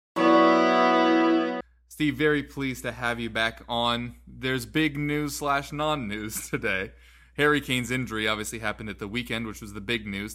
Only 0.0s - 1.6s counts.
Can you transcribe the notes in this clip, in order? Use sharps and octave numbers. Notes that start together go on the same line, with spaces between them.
F#3 B3 D4 E4 D5 F#5